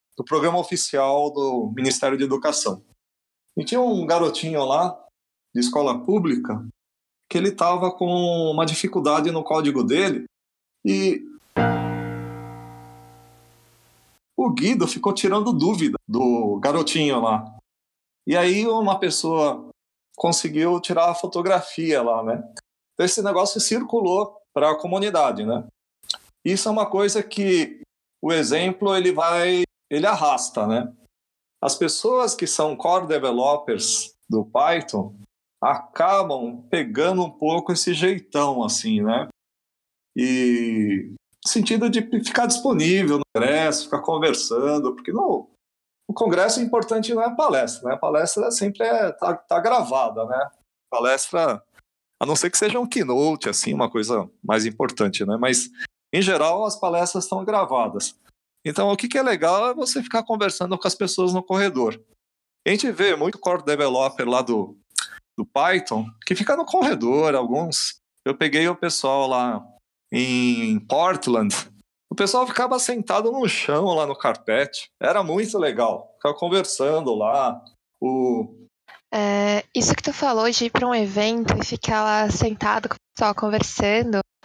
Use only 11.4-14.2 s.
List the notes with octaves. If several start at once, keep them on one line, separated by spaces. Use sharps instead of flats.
A#1 A#3 F5 F#6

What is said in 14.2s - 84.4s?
o Guido ficou tirando dúvida do garotinho lá. E aí uma pessoa conseguiu tirar a fotografia lá, né? Então esse negócio circulou para a comunidade, né? Isso é uma coisa que o exemplo ele vai, ele arrasta, né? As pessoas que são core developers do Python acabam pegando um pouco esse jeitão assim, né? E sentido de ficar disponível no congresso, ficar conversando, porque no, o congresso o importante não é a palestra, né? A palestra sempre é, tá, tá gravada, né? A palestra, a não ser que seja um keynote, assim, uma coisa mais importante, né? Mas, em geral, as palestras estão gravadas. Então, o que, que é legal é você ficar conversando com as pessoas no corredor. A gente vê muito core developer lá do, do Python que fica no corredor, alguns. Eu peguei o pessoal lá em Portland, o pessoal ficava sentado no chão lá no carpete. Era muito legal. Ficava conversando lá. O... É, isso que tu falou de ir para um evento e ficar lá sentado com o pessoal conversando